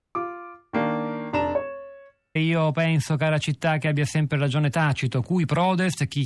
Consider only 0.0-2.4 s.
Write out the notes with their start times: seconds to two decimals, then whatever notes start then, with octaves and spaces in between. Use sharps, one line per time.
0.15 F4 D6
0.73 D#3 A#3 D4
1.33 F1 D4 A#5 E7
1.55 C#5